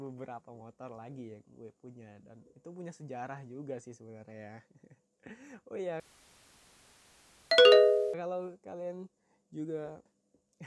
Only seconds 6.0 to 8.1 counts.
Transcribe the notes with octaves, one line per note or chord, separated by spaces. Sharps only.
E5
B4
G#4
D#5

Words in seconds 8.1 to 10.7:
kalau kalian juga